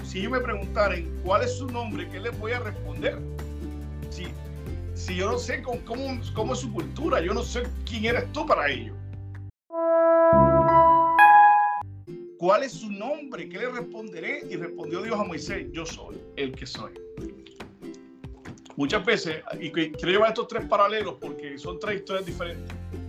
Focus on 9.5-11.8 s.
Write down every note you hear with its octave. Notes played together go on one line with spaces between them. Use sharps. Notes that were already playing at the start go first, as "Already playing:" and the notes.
E4
C#2
B5
G#5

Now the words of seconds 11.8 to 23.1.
¿Cuál es su nombre? ¿Qué le responderé? Y respondió Dios a Moisés, yo soy el que soy. Muchas veces, y quiero llevar estos tres paralelos porque son tres historias diferentes.